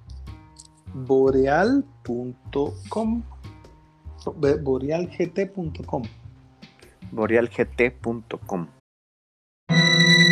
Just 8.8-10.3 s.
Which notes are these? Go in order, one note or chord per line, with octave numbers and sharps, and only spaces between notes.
E3 F3 B3 B6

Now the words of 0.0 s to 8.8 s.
boreal.com borealgt.com borealgt.com.